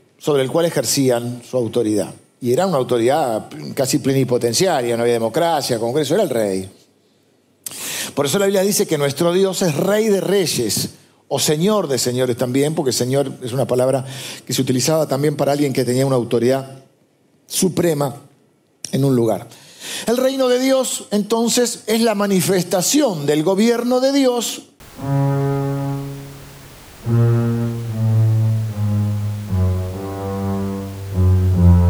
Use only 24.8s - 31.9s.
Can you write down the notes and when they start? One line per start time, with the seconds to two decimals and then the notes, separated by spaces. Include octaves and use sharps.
24.99 C#3
27.03 A#2
27.85 A2
28.66 G#2
29.48 F#2
29.89 G2
31.11 F#2
31.52 F2